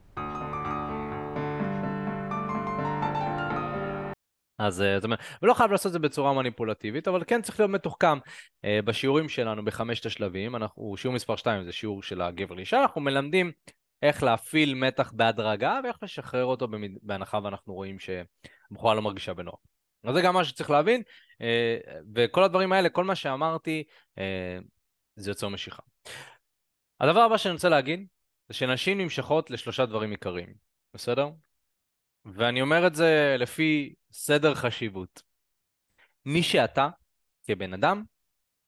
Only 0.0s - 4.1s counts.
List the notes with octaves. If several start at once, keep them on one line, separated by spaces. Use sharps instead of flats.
D2 D#6
D#6
D3
D6
D2 D6
D#6
A3
D2
D3
G2
D3
G2
A3 D6
C6
G2
C6
D3
A#5
A#1 A5
A5
G5
A#2
F6
A#1
D#6
G3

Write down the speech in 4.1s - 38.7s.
אז אה, זאת אומרת, ולא חייב לעשות את זה בצורה מניפולטיבית, אבל כן צריך להיות מתוחכם. אה, בשיעורים שלנו בחמשת השלבים, אנחנו, שיעור מספר 2 זה שיעור של הגבר לאישה, אנחנו מלמדים איך להפעיל מתח בהדרגה ואיך לשחרר אותו במד... בהנחה ואנחנו רואים שהבחורה לא מרגישה בנוח. אז זה גם מה שצריך להבין, אה, וכל הדברים האלה, כל מה שאמרתי, אה, זה יוצר משיכה. הדבר הבא שאני רוצה להגיד, זה שנשים נמשכות לשלושה דברים עיקריים, בסדר? ואני אומר את זה לפי סדר חשיבות. מי שאתה, כבן אדם,